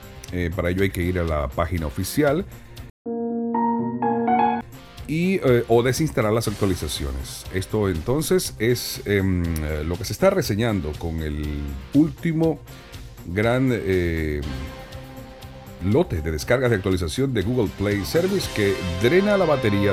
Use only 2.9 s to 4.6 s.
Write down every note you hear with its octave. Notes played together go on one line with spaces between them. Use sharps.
A#3
A#3
A#3 A#5
B2
A#3 G#5
A#3 F#5
G#5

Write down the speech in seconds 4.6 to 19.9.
y, o desinstalar las actualizaciones. Esto entonces es em, lo que se está reseñando con el último gran lote de descargas de actualización de Google Play Service que drena la batería